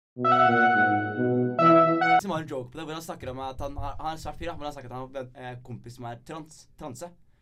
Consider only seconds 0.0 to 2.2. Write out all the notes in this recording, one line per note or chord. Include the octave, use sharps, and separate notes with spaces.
B2
E5
F#5
A#2
G#2
B2
E3 E5
F#5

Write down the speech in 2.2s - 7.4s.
som har en joke på det, hvor han snakker om at han, har- han er svart fyr, men han snakker at han har en eh, kompis som er trans, transe.